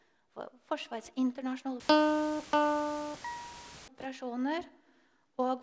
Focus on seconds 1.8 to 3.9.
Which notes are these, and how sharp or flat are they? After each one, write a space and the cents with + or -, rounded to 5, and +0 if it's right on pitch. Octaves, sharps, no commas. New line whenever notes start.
D#4 -40
D4 +20
A#5 +40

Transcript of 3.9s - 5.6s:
operasjoner og